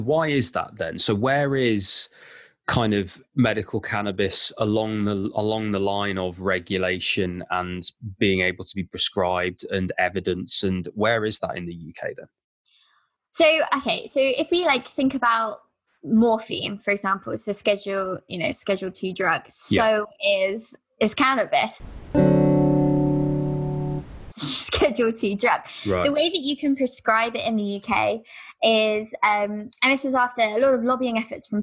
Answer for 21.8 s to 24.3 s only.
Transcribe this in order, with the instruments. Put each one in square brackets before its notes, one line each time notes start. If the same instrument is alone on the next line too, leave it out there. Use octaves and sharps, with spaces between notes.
[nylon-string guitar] D3 F#3 C4 D4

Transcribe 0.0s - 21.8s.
why is that then? So, where is kind of medical cannabis along the along the line of regulation and being able to be prescribed and evidence and where is that in the UK then so okay so if we like think about morphine for example it's a schedule you know schedule 2 drug so yeah. is is cannabis